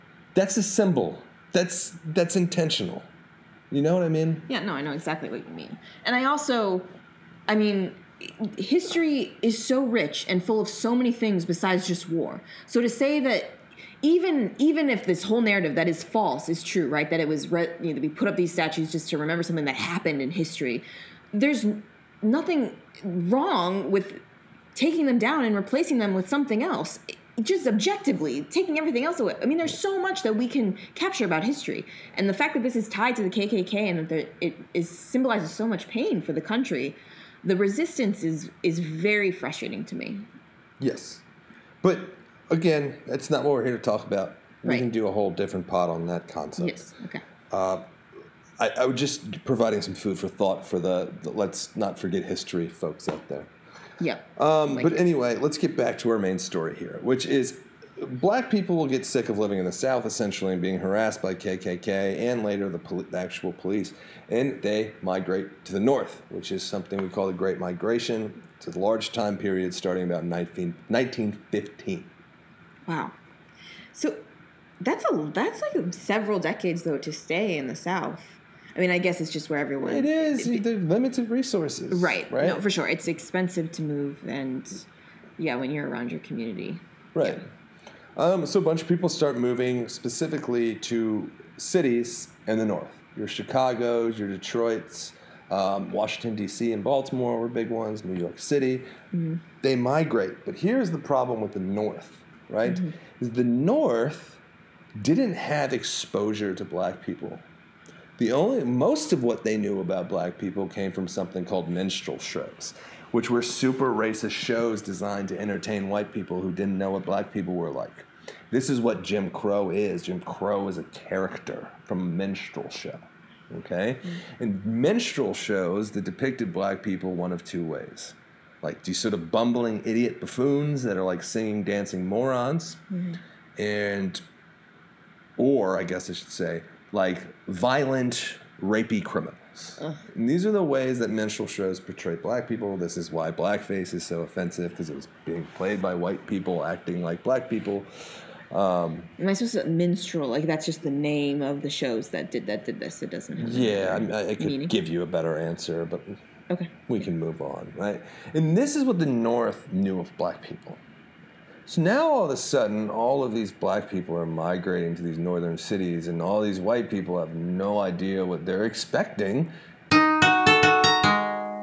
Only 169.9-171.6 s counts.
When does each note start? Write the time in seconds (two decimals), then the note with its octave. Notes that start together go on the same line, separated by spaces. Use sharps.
169.91 D#4
170.22 F#4
170.46 A4
170.63 F#4
170.84 A#5
171.03 G#3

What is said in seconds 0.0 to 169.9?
that's a symbol. That's that's intentional. You know what I mean? Yeah, no, I know exactly what you mean. And I also, I mean, history is so rich and full of so many things besides just war. So to say that even even if this whole narrative that is false is true, right? That it was re- you know, we put up these statues just to remember something that happened in history. There's nothing wrong with taking them down and replacing them with something else. Just objectively, taking everything else away. I mean, there's so much that we can capture about history, and the fact that this is tied to the KKK and that there, it is symbolizes so much pain for the country, the resistance is is very frustrating to me. Yes. But again, that's not what we're here to talk about. We Right. can do a whole different pod on that concept. Yes. Okay. I, I would just providing some food for thought for the, the let's not forget history folks out there. Yeah. Um, Like but anyway, let's get back to our main story here, which is black people will get sick of living in the South essentially and being harassed by KKK and later the, poli- the actual police, and they migrate to the North, which is something we call the Great Migration. It's a large time period starting about 19, 1915. Wow. So that's a that's like several decades though to stay in the South. I mean, I guess it's just where everyone. It is. They're limited resources. Right. Right. No, for sure. It's expensive to move, and yeah, when you're around your community. Right. Um, so a bunch of people start moving specifically to cities in the north. Your Chicago's, your Detroit's, um, Washington D.C. and Baltimore were big ones. New York City. They migrate, but here's the problem with the north. Right, is the north didn't have exposure to black people. The only most of what they knew about black people came from something called minstrel shows, which were super racist shows designed to entertain white people who didn't know what black people were like. This is what Jim Crow is. Jim Crow is a character from a minstrel show. Okay? Mm. And minstrel shows that depicted black people one of two ways. Like these sort of bumbling idiot buffoons that are like singing, dancing morons, mm-hmm. and or I guess I should say, like violent, rapey criminals. And these are the ways that minstrel shows portray black people. This is why blackface is so offensive because it was being played by white people acting like black people. Um, Am I supposed to minstrel? Like that's just the name of the shows that did that did this. It doesn't have. Yeah, I, I could Meaning? give you a better answer, but Okay. we can move on, right? And this is what the North knew of black people. So now all of a sudden, all of these black people are migrating to these northern cities, and all these white people have no idea what they're expecting